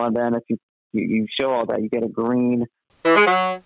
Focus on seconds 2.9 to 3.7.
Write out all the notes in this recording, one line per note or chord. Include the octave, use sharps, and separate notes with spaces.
E3
G#3
F#3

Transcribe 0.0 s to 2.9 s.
And then if you, you show all that, you get a green